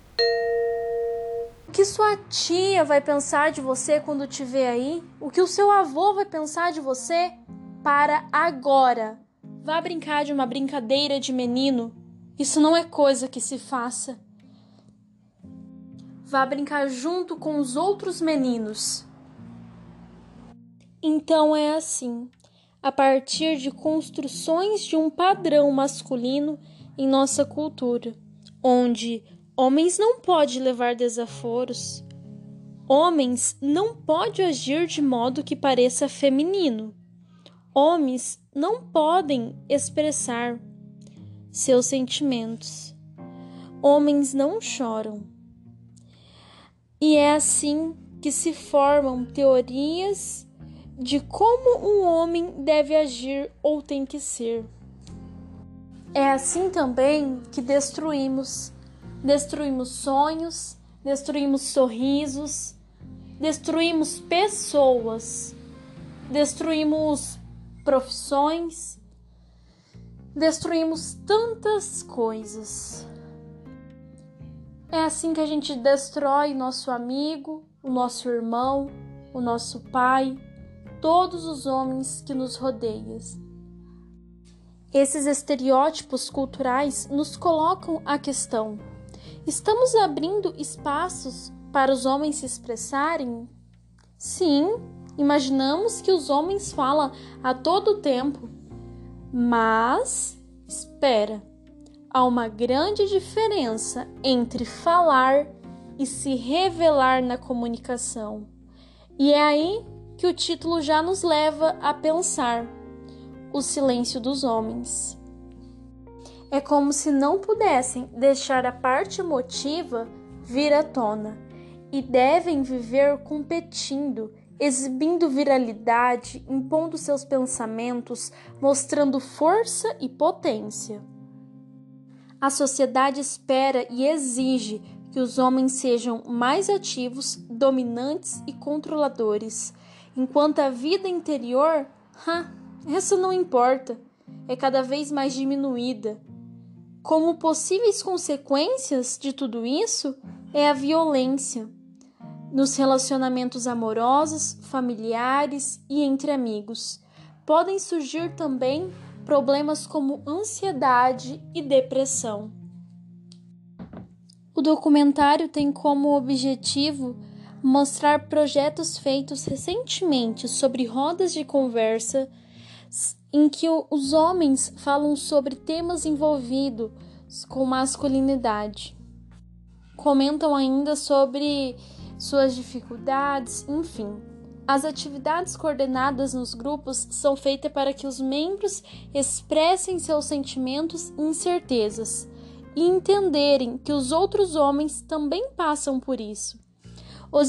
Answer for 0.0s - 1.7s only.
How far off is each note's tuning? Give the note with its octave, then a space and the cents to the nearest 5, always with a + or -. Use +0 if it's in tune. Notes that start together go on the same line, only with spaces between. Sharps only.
A#4 +0 F5 -35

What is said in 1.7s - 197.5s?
que sua tia vai pensar de você quando te ver aí? O que o seu avô vai pensar de você? Para agora. Vá brincar de uma brincadeira de menino. Isso não é coisa que se faça. Vá brincar junto com os outros meninos. Então é assim, a partir de construções de um padrão masculino em nossa cultura, onde Homens não pode levar desaforos. Homens não pode agir de modo que pareça feminino. Homens não podem expressar seus sentimentos. Homens não choram. E é assim que se formam teorias de como um homem deve agir ou tem que ser. É assim também que destruímos destruímos sonhos, destruímos sorrisos, destruímos pessoas, destruímos profissões, destruímos tantas coisas. É assim que a gente destrói nosso amigo, o nosso irmão, o nosso pai, todos os homens que nos rodeiam. Esses estereótipos culturais nos colocam a questão: Estamos abrindo espaços para os homens se expressarem? Sim, imaginamos que os homens falam a todo tempo. Mas, espera, há uma grande diferença entre falar e se revelar na comunicação. E é aí que o título já nos leva a pensar: o silêncio dos homens. É como se não pudessem deixar a parte emotiva vir à tona e devem viver competindo, exibindo viralidade, impondo seus pensamentos, mostrando força e potência. A sociedade espera e exige que os homens sejam mais ativos, dominantes e controladores, enquanto a vida interior, ha, essa não importa, é cada vez mais diminuída como possíveis consequências de tudo isso é a violência nos relacionamentos amorosos, familiares e entre amigos. Podem surgir também problemas como ansiedade e depressão. O documentário tem como objetivo mostrar projetos feitos recentemente sobre rodas de conversa em que os homens falam sobre temas envolvidos com masculinidade. Comentam ainda sobre suas dificuldades, enfim. As atividades coordenadas nos grupos são feitas para que os membros expressem seus sentimentos e incertezas e entenderem que os outros homens também passam por isso. Os